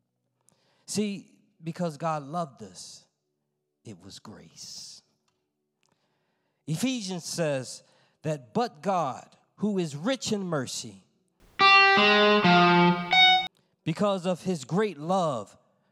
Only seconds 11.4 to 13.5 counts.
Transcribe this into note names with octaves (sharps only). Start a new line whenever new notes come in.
G4
G#3
F3
F#5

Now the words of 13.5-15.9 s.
because of his great love